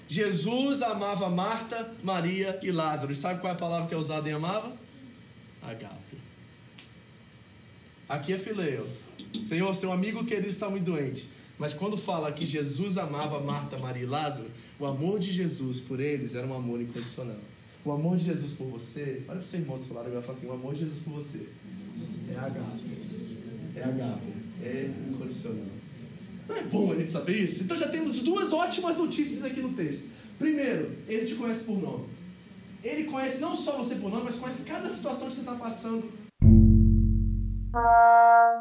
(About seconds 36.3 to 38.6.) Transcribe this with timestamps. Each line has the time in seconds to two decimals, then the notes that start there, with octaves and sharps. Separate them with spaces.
36.42 F#1 A2
37.75 A#3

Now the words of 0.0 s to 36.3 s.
Jesus amava Marta, Maria e Lázaro. E sabe qual é a palavra que é usada em amava? Agape. Aqui é fileu. Senhor, seu amigo querido está muito doente. Mas quando fala que Jesus amava Marta, Maria e Lázaro, o amor de Jesus por eles era um amor incondicional. O amor de Jesus por você, olha para o seu irmão falar agora, fala assim, o amor de Jesus por você é agape. É agape, é incondicional. Não é bom a gente saber isso? Então já temos duas ótimas notícias aqui no texto. Primeiro, ele te conhece por nome. Ele conhece não só você por nome, mas conhece cada situação que você está passando